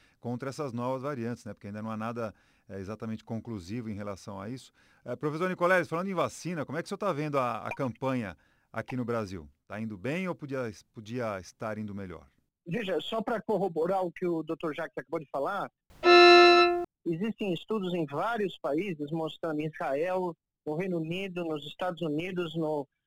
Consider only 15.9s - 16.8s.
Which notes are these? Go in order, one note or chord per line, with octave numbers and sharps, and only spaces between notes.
F4 E6